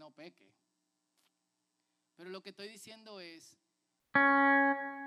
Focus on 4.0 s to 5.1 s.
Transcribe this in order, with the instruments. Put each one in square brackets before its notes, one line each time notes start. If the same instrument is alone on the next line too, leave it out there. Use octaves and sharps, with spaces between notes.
[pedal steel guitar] C#4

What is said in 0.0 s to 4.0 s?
no peque. Pero lo que estoy diciendo es,